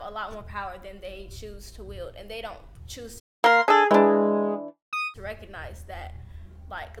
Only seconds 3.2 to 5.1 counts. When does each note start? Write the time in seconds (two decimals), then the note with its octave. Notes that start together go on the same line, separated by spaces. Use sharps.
3.44 A#3 A#4 C6
3.68 D4 G#4 A4
3.91 E3 G#3 D4
4.93 D#6